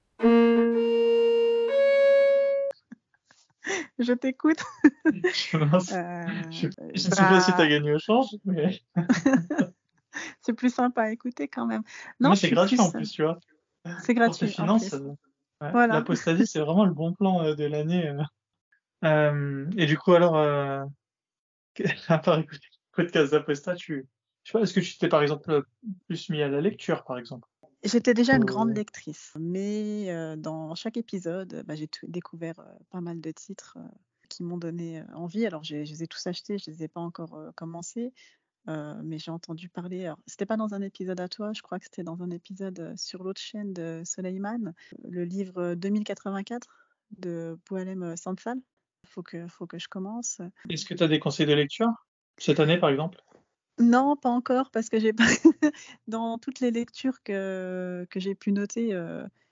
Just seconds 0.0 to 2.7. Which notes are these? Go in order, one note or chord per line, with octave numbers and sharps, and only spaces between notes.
A#3
A#4
C#5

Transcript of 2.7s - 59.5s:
je t'écoute. Je je sais pas si tu as gagné au change, mais c'est plus sympa à écouter quand même. Non, c'est gratuit en plus, plus, tu vois. C'est gratuit. en finances, plus. euh, ouais, Voilà. l'apostasie, c'est vraiment le bon plan euh, de l'année. euh. Euh, et du coup, alors, à part écouter le podcast d'Apostat, tu, je sais pas, est-ce que tu t'es par exemple plus mis à la lecture, par exemple? J'étais déjà une grande lectrice, mais euh, dans chaque épisode, bah, j'ai découvert euh, pas mal de titres euh, qui m'ont donné envie. Alors, je les ai tous achetés, je les ai pas encore commencés, mais j'ai entendu parler. Alors, c'était pas dans un épisode à toi, je crois que c'était dans un épisode sur l'autre chaîne de Soleiman, le livre 2084 de Boualem Sansal. Faut que, faut que je commence. Est-ce que tu as des conseils de lecture cette année, par exemple? Non, pas encore, parce que j'ai pas dans toutes les lectures que, que j'ai pu noter euh,